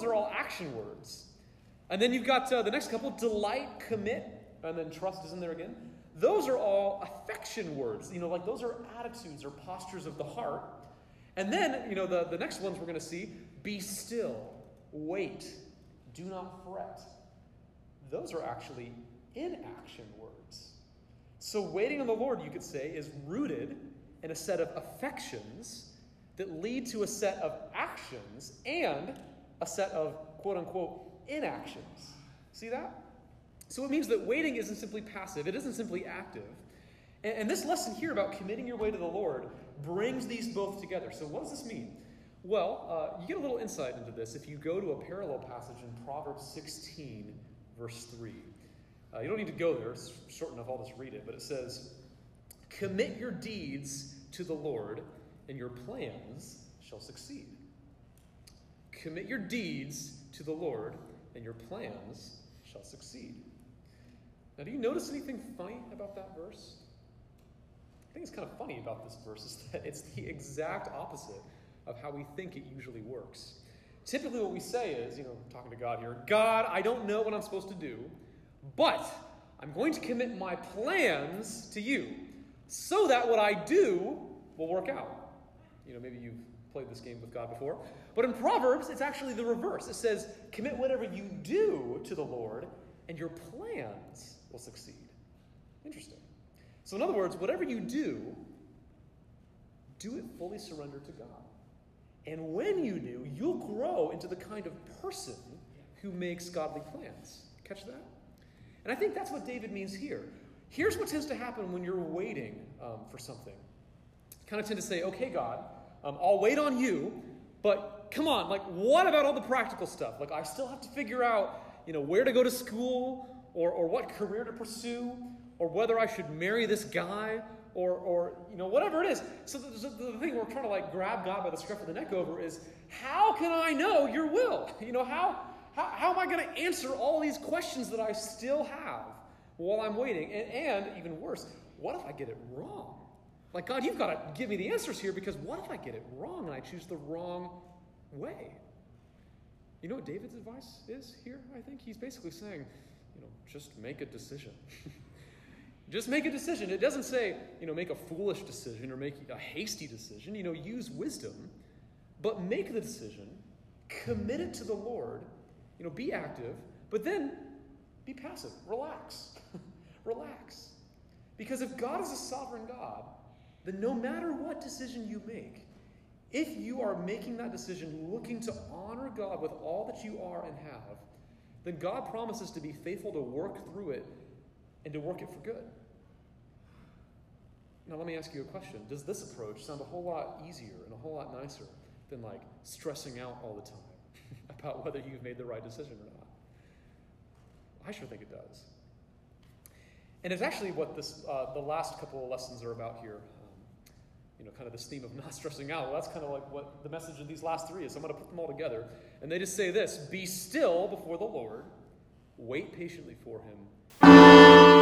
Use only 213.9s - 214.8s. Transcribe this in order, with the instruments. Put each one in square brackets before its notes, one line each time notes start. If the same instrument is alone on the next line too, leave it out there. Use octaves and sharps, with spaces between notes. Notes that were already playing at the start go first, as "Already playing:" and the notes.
[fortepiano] F2 [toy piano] C#4 [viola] D4 [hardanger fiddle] A4 B4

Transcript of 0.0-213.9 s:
are all action words. And then you've got uh, the next couple delight, commit, and then trust is in there again. Those are all affection words. You know, like those are attitudes or postures of the heart. And then, you know, the, the next ones we're going to see be still, wait, do not fret. Those are actually inaction words. So, waiting on the Lord, you could say, is rooted in a set of affections that lead to a set of actions and a set of quote unquote inactions. See that? So it means that waiting isn't simply passive, it isn't simply active. And, and, this lesson here about committing your way to the Lord brings these both together. So, what does this mean? Well, uh, you get a little insight into this if you go to a parallel passage in Proverbs 16, verse 3. Uh, you don't need to go there, it's short enough, I'll just read it. But it says, Commit your deeds to the Lord, and your plans shall succeed. Commit your deeds to the Lord, and your plans shall succeed. Now, do you notice anything funny about that verse? I think it's kind of funny about this verse is that it's the exact opposite of how we think it usually works. Typically, what we say is, you know, talking to God here, God, I don't know what I'm supposed to do, but I'm going to commit my plans to you so that what I do will work out. You know, maybe you've played this game with God before. But in Proverbs, it's actually the reverse. It says, commit whatever you do to the Lord, and your plans will succeed. Interesting. So, in other words, whatever you do, do it fully surrendered to God. And when you do, you'll grow into the kind of person who makes godly plans. Catch that? And I think that's what David means here. Here's what tends to happen when you're waiting um, for something. You kind of tend to say, okay, God, um, I'll wait on you, but come on, like, what about all the practical stuff? Like, I still have to figure out, you know, where to go to school, or, or what career to pursue, or whether I should marry this guy, or, or you know, whatever it is. So the, the, the thing we're trying to like grab God by the scruff of the neck over is, how can I know your will? You know, how, how, how am I going to answer all these questions that I still have while I'm waiting? And, and even worse, what if I get it wrong? Like, God, you've got to give me the answers here because what if I get it wrong and I choose the wrong way? You know what David's advice is here, I think? He's basically saying, you know, just make a decision. just make a decision. It doesn't say, you know, make a foolish decision or make a hasty decision. You know, use wisdom, but make the decision, commit it to the Lord, you know, be active, but then be passive. Relax. Relax. Because if God is a sovereign God, then no matter what decision you make, if you are making that decision looking to honor God with all that you are and have, then God promises to be faithful to work through it and to work it for good. Now, let me ask you a question. Does this approach sound a whole lot easier and a whole lot nicer than like stressing out all the time about whether you've made the right decision or not? I sure think it does. And it's actually what this, uh, the last couple of lessons are about here. Um, you know, kind of this theme of not stressing out. Well, that's kind of like what the message of these last three is. I'm going to put them all together. And they just say this Be still before the Lord, wait patiently for him,